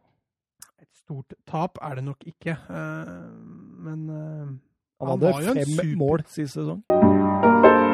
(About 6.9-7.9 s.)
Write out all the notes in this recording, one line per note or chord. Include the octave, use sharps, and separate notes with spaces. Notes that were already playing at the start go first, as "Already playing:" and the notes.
Already playing: G2 F#3 D#5 G5
G2
A#3 A#4
A4 C5